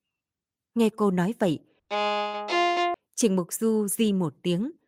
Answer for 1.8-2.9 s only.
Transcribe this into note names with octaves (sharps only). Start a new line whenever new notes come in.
G#3
F4